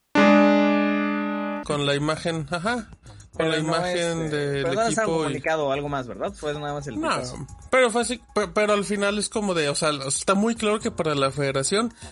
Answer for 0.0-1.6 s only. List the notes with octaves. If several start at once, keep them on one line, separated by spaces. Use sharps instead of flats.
G#3 D4